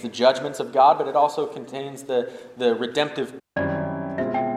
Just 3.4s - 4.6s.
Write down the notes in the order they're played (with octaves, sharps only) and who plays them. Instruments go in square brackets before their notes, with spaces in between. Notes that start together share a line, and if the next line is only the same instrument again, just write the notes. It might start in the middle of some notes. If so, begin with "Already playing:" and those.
[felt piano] F#2 D#3 G3 C4 E4 [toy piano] D5
[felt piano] B2 G#3 C4 F4 [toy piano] E5
[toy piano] G5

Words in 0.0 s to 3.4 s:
the judgments of God, but it also contains the, the redemptive